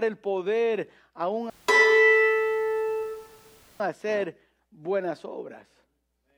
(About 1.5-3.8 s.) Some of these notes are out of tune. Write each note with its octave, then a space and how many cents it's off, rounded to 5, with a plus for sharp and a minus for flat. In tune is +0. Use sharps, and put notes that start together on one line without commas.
A4 -5 B5 +0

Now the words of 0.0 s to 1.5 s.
el poder aún